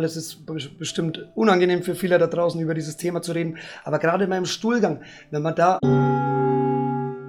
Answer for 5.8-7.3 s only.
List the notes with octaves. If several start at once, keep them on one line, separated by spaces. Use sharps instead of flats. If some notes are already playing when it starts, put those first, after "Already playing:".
C#3 B3 C#4 G4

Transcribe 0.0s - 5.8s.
es ist bestimmt unangenehm für viele da draußen über dieses Thema zu reden, aber gerade beim Stuhlgang, wenn man da